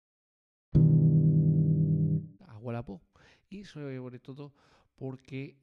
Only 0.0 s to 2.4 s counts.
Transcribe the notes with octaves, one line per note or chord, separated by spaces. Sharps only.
G2 B2 D#3 E3